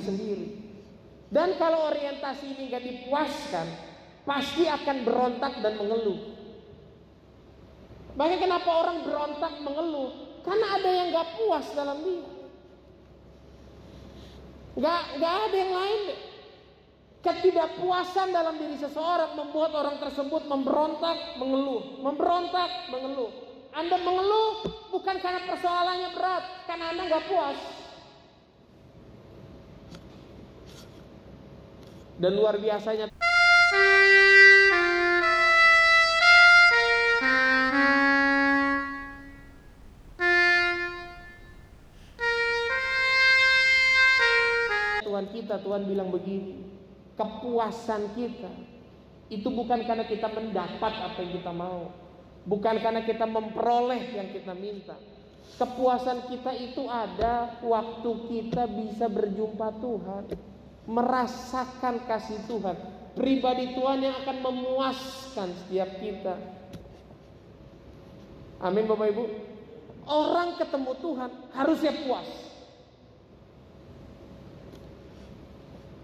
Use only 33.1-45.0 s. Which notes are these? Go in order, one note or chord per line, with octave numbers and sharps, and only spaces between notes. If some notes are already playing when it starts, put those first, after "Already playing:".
F5
G4
F4
E5
F5
A#4
C4
C#4
F4
A#4
C5
A#4
G#4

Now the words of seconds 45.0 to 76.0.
Tuhan kita, Tuhan bilang begini, kepuasan kita itu bukan karena kita mendapat apa yang kita mau, bukan karena kita memperoleh yang kita minta, Kepuasan kita itu ada waktu kita bisa berjumpa Tuhan, merasakan kasih Tuhan, pribadi Tuhan yang akan memuaskan setiap kita. Amin Bapak Ibu. Orang ketemu Tuhan harusnya puas.